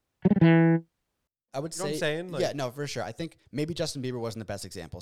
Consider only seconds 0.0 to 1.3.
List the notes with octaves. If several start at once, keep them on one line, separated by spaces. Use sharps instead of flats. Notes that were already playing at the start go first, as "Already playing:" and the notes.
F#3
G#3
G3
E3